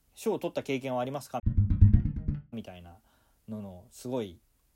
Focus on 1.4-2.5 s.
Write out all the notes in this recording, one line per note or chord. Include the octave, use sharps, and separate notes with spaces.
A#2
G#2
G2
G#2
A#2
D3
D#3
D3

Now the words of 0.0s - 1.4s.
賞を取った経験はありますか？